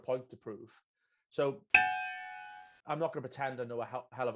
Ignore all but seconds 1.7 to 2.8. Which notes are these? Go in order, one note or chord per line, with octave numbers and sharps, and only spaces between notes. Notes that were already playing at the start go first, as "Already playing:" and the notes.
F#5 G#5 G6 A6 D#7 E7